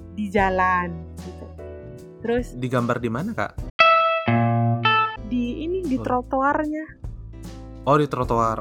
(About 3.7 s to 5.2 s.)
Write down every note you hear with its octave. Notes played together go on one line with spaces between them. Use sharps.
E5
A#2
A4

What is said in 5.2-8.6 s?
Di ini di oh. trotoarnya. Oh di trotoar.